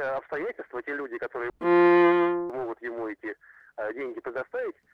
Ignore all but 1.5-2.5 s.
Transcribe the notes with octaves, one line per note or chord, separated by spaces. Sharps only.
F3